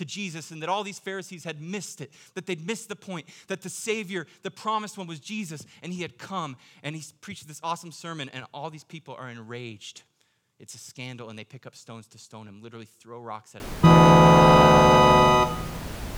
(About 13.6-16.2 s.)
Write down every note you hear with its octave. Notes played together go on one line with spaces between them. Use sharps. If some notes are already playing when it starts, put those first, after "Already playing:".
D2 B2 E3 B5 D#6